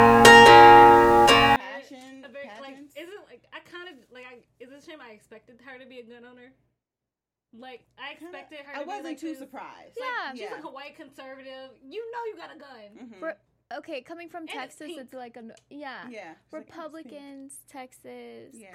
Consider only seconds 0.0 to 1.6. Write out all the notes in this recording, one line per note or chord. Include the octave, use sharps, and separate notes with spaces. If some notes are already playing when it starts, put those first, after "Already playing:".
Already playing: A#2 A#3 C#4
A#4
A#2 A#3 C#4
A#2 A#3 C#4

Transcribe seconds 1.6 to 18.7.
passion- a very, like, passions? isn't like I kind of like I is it a shame I expected her to be a gun owner? Like I expected her. To I be, wasn't like, too this- surprised. Yeah. She's like a white conservative. You know you got a gun. Mhm. For- okay, coming from it's Texas, pink. it's like a yeah. Yeah. She's like, "Oh, it's pink." Republicans, Texas, Yeah.